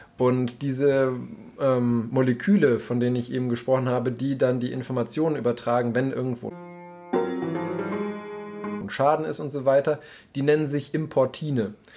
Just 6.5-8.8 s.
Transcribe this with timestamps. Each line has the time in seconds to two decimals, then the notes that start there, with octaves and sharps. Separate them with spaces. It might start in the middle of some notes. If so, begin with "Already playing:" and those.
Already playing: F3
7.13 F#3 C4 F4 A#4
7.42 E3
7.55 F3
7.67 F#3
7.79 G3
7.92 G#3
8.64 G#3